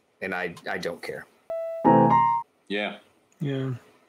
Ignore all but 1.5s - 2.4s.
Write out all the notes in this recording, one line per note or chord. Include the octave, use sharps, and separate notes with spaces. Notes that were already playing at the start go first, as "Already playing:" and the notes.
Already playing: E5
C3 E3 A3 C4 G#5 A#5
A#5 C6